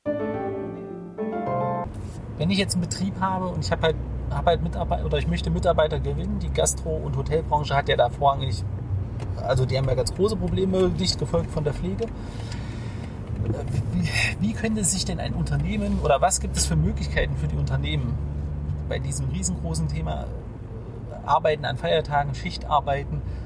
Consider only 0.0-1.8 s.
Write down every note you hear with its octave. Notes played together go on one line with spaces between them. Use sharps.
A1 D4 D5
A3 A4
A1 G4
G4
F3
F3
G3 A3 A4
F4 F5
C2 C5 C6
A4 A5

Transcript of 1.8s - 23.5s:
wenn ich jetzt einen Betrieb habe und ich habe halt, hab halt Mitarbeiter oder ich möchte Mitarbeiter gewinnen, die Gastro- und Hotelbranche hat ja da vorrangig, also die haben ja ganz große Probleme, dicht gefolgt von der Pflege. Wie, wie könnte sich denn ein Unternehmen oder was gibt es für Möglichkeiten für die Unternehmen bei diesem riesengroßen Thema äh, Arbeiten an Feiertagen, Schichtarbeiten